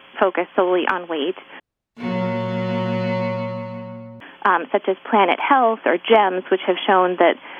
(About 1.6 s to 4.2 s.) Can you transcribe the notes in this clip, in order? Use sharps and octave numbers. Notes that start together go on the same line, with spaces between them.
A#2 F#3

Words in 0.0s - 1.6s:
focus solely on weight,